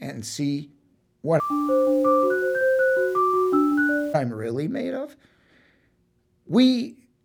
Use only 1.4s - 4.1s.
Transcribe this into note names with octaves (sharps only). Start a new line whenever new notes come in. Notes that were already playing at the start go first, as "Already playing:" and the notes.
Already playing: D6
D4
C5
D4
C5 D6
F#4
F#6
C5
G6
C5
C5 F#6
F#4
F#4 D6
F#4
D4 E6
D4
F#6
D5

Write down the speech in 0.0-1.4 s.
and see what